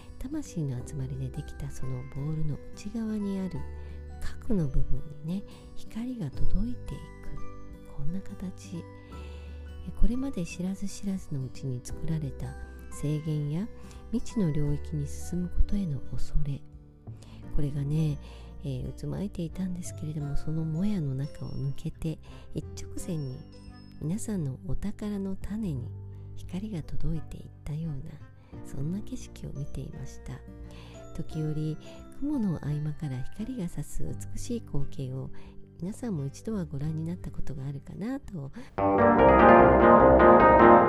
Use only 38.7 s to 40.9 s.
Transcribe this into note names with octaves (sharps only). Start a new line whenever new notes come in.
G2
D3 G3 A#3
C2 A#4
G#4
A#2 F3 G#3 G4
F4
C2
A#2 F3 G#3
C2
A#2 F3 G#3
C2 D#4
A#2 F3 G#3 C4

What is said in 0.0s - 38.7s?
魂の集まりでできたそのボールの内側にある核の部分にね光が届いていく。こんな形。これまで知らず知らずのうちに作られた制限や未知の領域に進むことへの恐れ。これがね、えー、渦巻いていたんですけれどもそのもやの中を抜けて一直線に皆さんのお宝の種に光が届いていったようなそんな景色を見ていました。時折雲の合間から光が差す美しい光景を皆さんも一度はご覧になったことがあるかなと